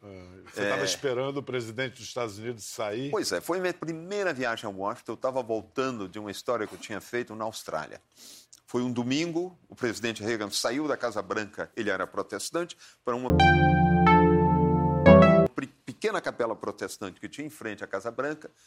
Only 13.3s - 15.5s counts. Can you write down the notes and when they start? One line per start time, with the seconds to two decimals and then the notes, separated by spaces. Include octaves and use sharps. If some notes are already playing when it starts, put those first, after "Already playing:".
Already playing: E2 D3 F3
13.40 G5
14.06 A4
15.06 F2 E3 G3 C#5
15.22 E5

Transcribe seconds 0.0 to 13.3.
Ah, você estava é... esperando o presidente dos Estados Unidos sair? Pois é, foi minha primeira viagem a Washington. Eu estava voltando de uma história que eu tinha feito na Austrália. Foi um domingo, o presidente Reagan saiu da Casa Branca, ele era protestante, para uma